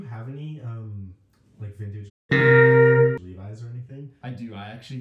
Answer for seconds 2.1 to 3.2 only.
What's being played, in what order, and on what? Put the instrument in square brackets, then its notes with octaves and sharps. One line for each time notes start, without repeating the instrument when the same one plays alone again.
[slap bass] C3 [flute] A#4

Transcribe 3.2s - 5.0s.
Levi's or anything? I do. I actually